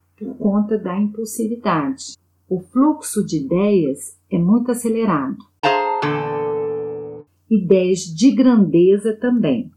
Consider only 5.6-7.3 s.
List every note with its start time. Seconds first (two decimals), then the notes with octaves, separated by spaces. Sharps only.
5.63 G#4 C5 F5 A5 A#5
6.02 E2 A#2 D3 A4